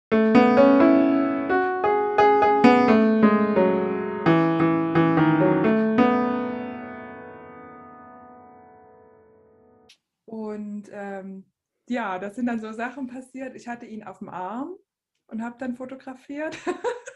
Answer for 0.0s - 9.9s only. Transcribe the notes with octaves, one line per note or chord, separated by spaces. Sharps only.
A3
B3
C#4
E4
F#4
G#4
G#4
G#4
B3
A3
G#3
F#3
E3
E3
E3
D#3
F#3
A3
B3